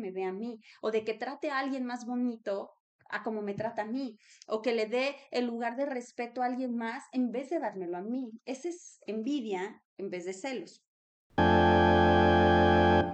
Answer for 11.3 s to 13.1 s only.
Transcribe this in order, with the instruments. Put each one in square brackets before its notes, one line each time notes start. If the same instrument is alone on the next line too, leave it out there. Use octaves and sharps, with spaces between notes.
[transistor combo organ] F2 A3 D4 G5 G#5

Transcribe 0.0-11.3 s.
me vea a mí, o de que trate a alguien más bonito a como me trata a mí, o que le dé el lugar de respeto a alguien más en vez de dármelo a mí. Esa es envidia en vez de celos.